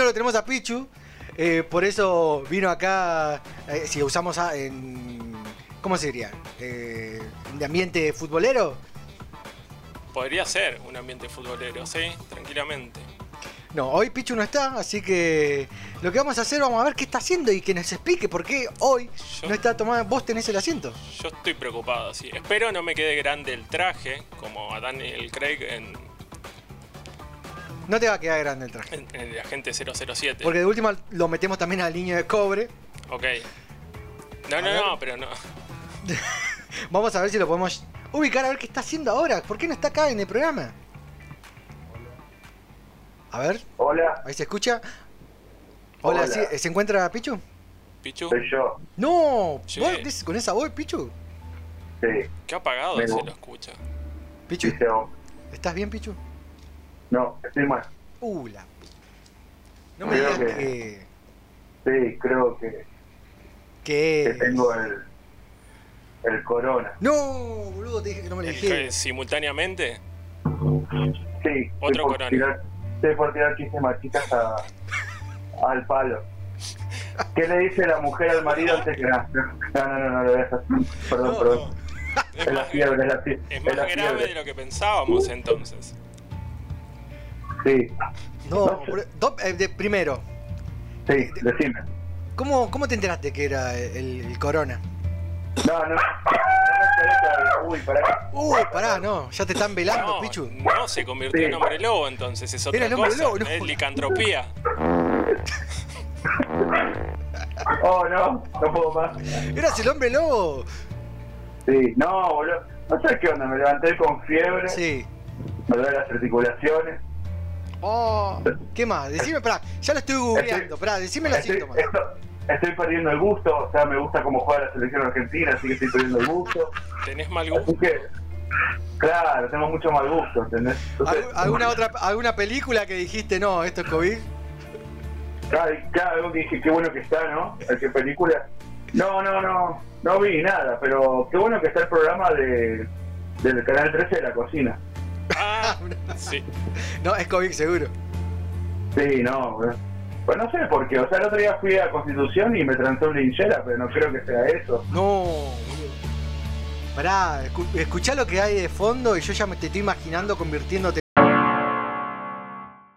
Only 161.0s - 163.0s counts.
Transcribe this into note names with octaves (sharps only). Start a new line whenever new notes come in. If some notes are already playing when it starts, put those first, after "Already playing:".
C2 A#2 D3 C#5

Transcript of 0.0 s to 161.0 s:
no lo tenemos a Pichu, eh, por eso vino acá, eh, si usamos a- en... ¿Cómo se diría? Eh, ¿De ambiente futbolero? Podría ser un ambiente futbolero, sí, tranquilamente. No, hoy Pichu no está, así que lo que vamos a hacer, vamos a ver qué está haciendo y que nos explique por qué hoy Yo- no está tomando. ¿Vos tenés el asiento? Yo estoy preocupado, sí. Espero no me quede grande el traje, como a Daniel Craig en, No te va a quedar grande el traje. en- en el Agente 007. Porque de última lo metemos también al niño de cobre. Ok. No, A no, ver. no, pero no. Vamos a ver si lo podemos ubicar a ver qué está haciendo ahora. ¿Por qué no está acá en el programa? A ver, Hola, ahí se escucha. Hola, Hola. ¿sí- ¿se encuentra Pichu? Pichu, soy yo. No, Sí. ¿vos dices con esa voz, Pichu? Sí, qué apagado se lo escucha. Pichu. ¿estás bien, Pichu? No, estoy mal. Uh, la... No me Creo digas que- que... Sí, creo que, que... que tengo el, el corona. No, boludo, te dije que no me lo dijeras. simultáneamente, Sí, Otro corona. tirar- Por tirar chistes machistas a, al palo. ¿Qué le dice la mujer al marido antes que nada? No, no, no, no, lo dejas. Perdón, No, perdón. es Es la más, fiebre, es la fiebre. es es más la grave fiebre. de lo que pensábamos entonces. Sí, No, sé. eh, de- primero, sí, decime. ¿cómo, ¿cómo te enteraste que era el, el corona? No, no. Uy, pará. Uy, pará, no, ya te están velando, No, Pichu. no, se convirtió Sí. en hombre lobo entonces, es otra Era el hombre cosa. lobo, no. Es licantropía. Oh, no, no puedo más. Eras el hombre lobo. Sí, no, boludo. No sé qué onda, me levanté con fiebre, Sí. me duelen las articulaciones. Oh, ¿qué más? Decime, pará, ya lo estoy googleando, pará, decime los Estoy, síntomas. esto- estoy perdiendo el gusto, o sea, me gusta cómo juega la selección argentina, así que estoy perdiendo el gusto. Tenés mal Así gusto. que, claro, tengo mucho mal gusto, ¿entendés? Entonces, ¿Algu- ¿Alguna otra alguna película que dijiste, no, esto es COVID? Algo que dije, qué bueno que está, ¿no? ¿Qué película? No, no, no, no vi nada, pero qué bueno que está el programa de del canal 13 de la cocina. Sí. No, es COVID seguro. Sí, no, pues no sé por qué, o sea, el otro día fui a Constitución y me transó una hinchera, pero no creo que sea eso. No. Pará, escu- escuchá lo que hay de fondo y yo ya me te estoy imaginando convirtiéndote